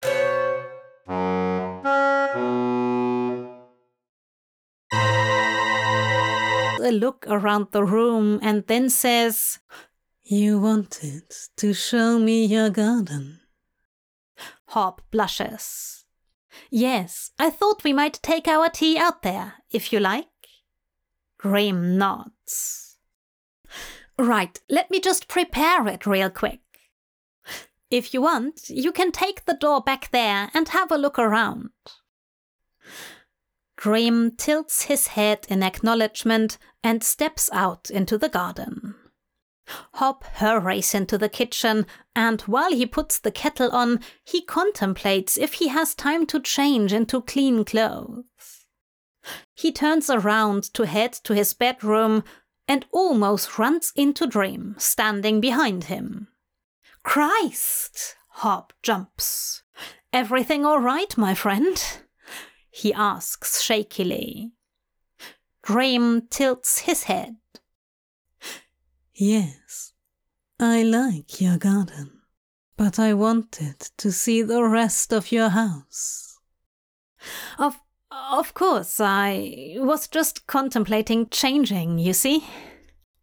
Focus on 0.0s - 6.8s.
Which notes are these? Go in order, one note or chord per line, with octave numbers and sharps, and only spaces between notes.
B2 B3 C5 C#5
F#2
C#4
B2
A2 C5 A#5 B5 A#6 B6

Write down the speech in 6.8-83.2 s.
a look around the room and then says, You wanted to show me your garden. Hop blushes. Yes, I thought we might take our tea out there, if you like. Dream nods. Right, let me just prepare it real quick. If you want, you can take the door back there and have a look around. Dream tilts his head in acknowledgement and steps out into the garden. Hop hurries into the kitchen, and while he puts the kettle on, he contemplates if he has time to change into clean clothes. He turns around to head to his bedroom and almost runs into Dream, standing behind him. Christ! Hop jumps. Everything all right, my friend? He asks shakily. Dream tilts his head. Yes, I like your garden, but I wanted to see the rest of your house. Of of course, I was just contemplating changing, you see.